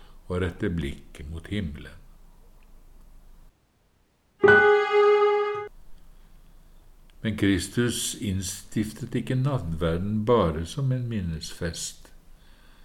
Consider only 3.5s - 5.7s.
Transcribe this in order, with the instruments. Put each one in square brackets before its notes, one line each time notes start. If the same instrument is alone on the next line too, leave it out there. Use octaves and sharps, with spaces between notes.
[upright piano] G4 F#6 [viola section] G#4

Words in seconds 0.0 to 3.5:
og retter blikket mot himmelen.